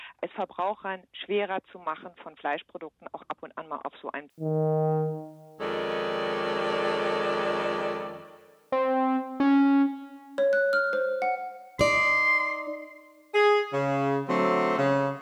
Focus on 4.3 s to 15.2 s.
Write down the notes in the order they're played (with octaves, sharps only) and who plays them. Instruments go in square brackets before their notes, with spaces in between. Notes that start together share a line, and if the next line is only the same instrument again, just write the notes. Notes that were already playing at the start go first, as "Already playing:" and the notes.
[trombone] D#3
[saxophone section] F2 D#3 G#3 C#4 A4 D5
[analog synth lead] C4
C#4
[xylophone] C#5
F#6
F6
C5
F#5
[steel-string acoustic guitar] D#4 D5 [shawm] C6
[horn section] G#4
C#3
D3 F#3 A3 C4
C#3